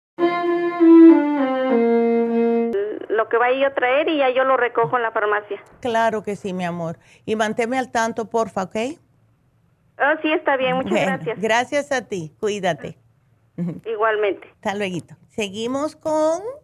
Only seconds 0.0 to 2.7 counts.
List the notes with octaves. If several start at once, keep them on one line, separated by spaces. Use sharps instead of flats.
F4
F4
E4
D4
C4
A#3
A#3